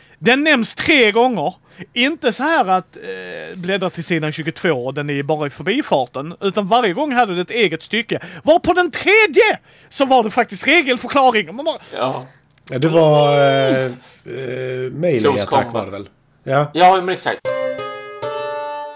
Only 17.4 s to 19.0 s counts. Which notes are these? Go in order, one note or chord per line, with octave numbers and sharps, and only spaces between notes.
C4 D5
G#4
D4 A4